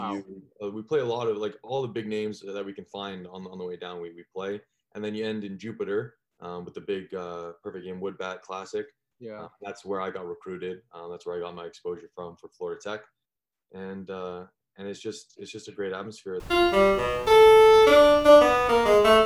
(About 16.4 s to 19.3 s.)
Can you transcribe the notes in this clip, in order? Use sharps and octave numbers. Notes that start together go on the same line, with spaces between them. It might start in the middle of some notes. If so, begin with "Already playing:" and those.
F4
G3
B2
A4
D4
D4
B3
A#3
G#3
A3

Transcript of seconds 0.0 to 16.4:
Wow. Uh, we play a lot of like all the big names that we can find on, on the way down. We, we play, and then you end in Jupiter um, with the big uh, Perfect Game Woodbat Classic. Yeah, uh, that's where I got recruited. Um, that's where I got my exposure from for Florida Tech, and uh, and it's just it's just a great atmosphere.